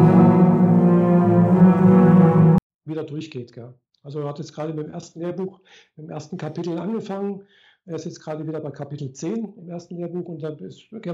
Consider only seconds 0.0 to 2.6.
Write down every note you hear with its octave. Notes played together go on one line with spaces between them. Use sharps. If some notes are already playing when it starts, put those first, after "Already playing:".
Already playing: A#2 E3 F#3
A#2 F3 G3
A2
E3 F#3
A#2 E3 F#3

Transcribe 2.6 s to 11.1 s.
wieder durchgeht. Gell? Also er hat jetzt gerade mit dem ersten Lehrbuch, mit dem ersten Kapitel angefangen. Er ist jetzt gerade wieder bei Kapitel 10 im ersten Lehrbuch und dann ist, er